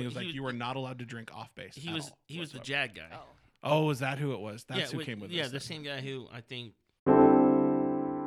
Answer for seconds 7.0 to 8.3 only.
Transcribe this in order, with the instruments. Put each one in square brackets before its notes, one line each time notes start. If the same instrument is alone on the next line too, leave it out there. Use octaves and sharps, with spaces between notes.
[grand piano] D3 G3 C4 E4 A4